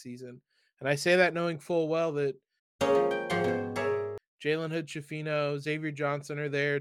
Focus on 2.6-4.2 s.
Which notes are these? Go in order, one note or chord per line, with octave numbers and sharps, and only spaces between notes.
G#3 A#3 C#4 D#4 G#4 D#5
F3
G5
G#2 F3 G4 F#5 C6
B2 C5
G#4 A#4 C#5 D5 E5